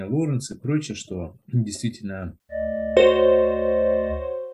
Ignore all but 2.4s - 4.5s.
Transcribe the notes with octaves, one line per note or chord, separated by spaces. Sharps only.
D2 D5 D#5
F#4 C5 C#5